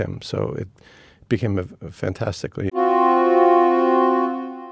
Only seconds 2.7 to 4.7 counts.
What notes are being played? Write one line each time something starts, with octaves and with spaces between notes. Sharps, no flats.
C4 F4 F#4